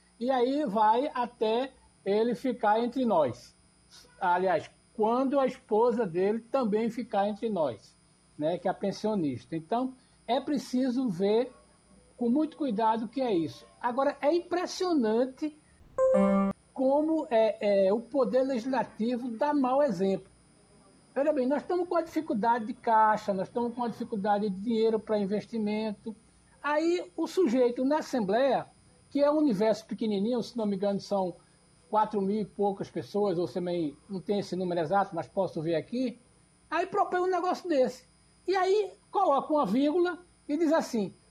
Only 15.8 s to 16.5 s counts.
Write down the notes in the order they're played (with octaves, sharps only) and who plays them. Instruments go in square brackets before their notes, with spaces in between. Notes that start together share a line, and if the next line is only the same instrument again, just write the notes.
[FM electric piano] C5
[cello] G3 [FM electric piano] D5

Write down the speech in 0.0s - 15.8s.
e aí vai até ele ficar entre nós. Aliás, quando a esposa dele também ficar entre nós, né, que é a pensionista. Então, é preciso ver com muito cuidado que é isso. Agora, é impressionante